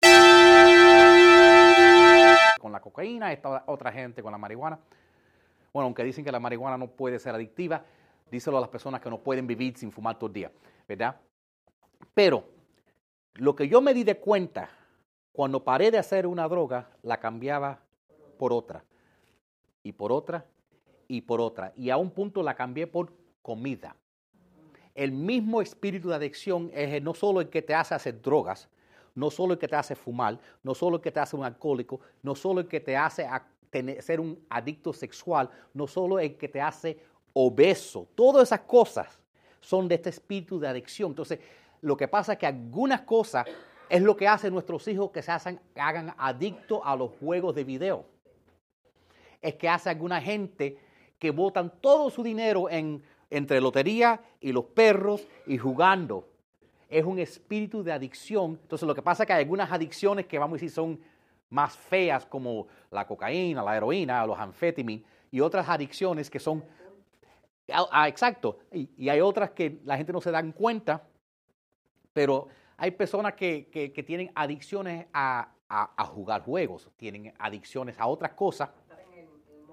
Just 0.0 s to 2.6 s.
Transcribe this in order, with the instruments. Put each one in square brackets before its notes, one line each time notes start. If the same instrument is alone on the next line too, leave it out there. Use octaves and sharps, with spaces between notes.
[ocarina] F4 [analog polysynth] E5 G5 A5
[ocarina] F4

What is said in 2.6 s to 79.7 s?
con la cocaína, otra gente con la marihuana. Bueno, aunque dicen que la marihuana no puede ser adictiva, díselo a las personas que no pueden vivir sin fumar todo el día, ¿verdad? Pero lo que yo me di de cuenta cuando paré de hacer una droga, la cambiaba por otra, y por otra, y por otra. Y a un punto la cambié por comida. El mismo espíritu de adicción es no solo el que te hace hacer drogas, no solo el que te hace fumar, no solo el que te hace un alcohólico, no solo el que te hace ser un adicto sexual, no solo el que te hace obeso. Todas esas cosas son de este espíritu de adicción. Entonces, lo que pasa es que algunas cosas es lo que hacen nuestros hijos que se hagan adictos a los juegos de video. Es que hace alguna gente que botan todo su dinero en, entre lotería y los perros y jugando. Es un espíritu de adicción. Entonces lo que pasa es que hay algunas adicciones que vamos a decir son más feas como la cocaína, la heroína, los anfetaminas y otras adicciones que son... Ah, ah exacto. Y, y hay otras que la gente no se da cuenta pero hay personas que, que, tienen adicciones a, a, jugar juegos, tienen adicciones a otras cosas.